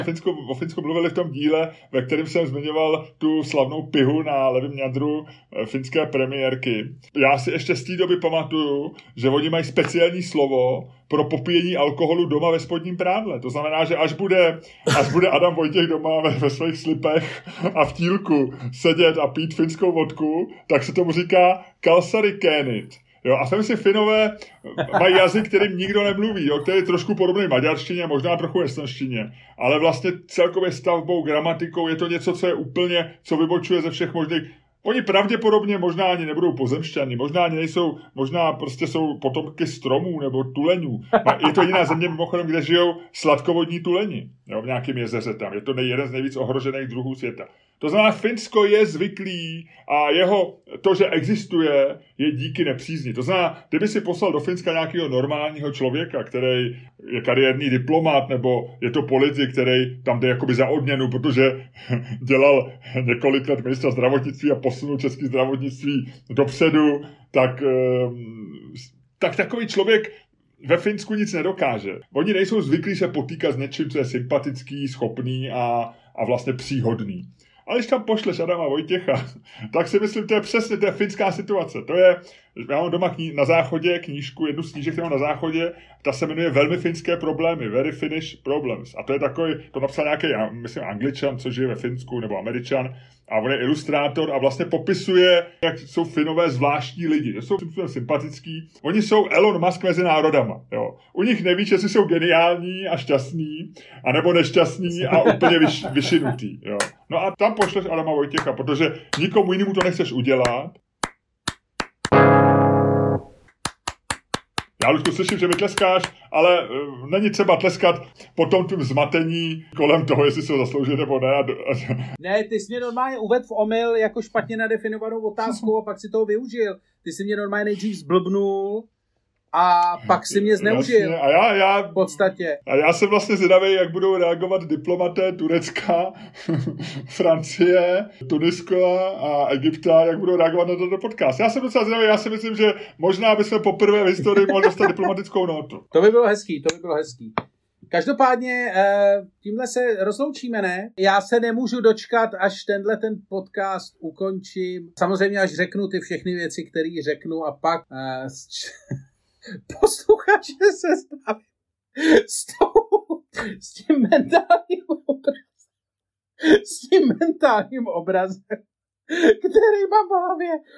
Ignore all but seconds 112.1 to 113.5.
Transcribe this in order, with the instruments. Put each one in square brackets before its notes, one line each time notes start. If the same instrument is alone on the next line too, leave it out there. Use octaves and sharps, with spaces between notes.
[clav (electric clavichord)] G#2 C#3 E3 G#4